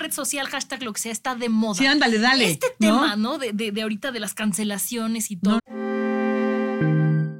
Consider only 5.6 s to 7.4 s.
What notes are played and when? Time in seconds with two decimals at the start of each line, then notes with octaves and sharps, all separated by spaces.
5.70 A3 C4 G4
6.81 D#3 G6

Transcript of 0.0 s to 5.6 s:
red social, hashtag lo que sea, está de moda. Sí, ándale, dale, Este ¿no? tema, ¿no? De, de- de ahorita de las cancelaciones y todo.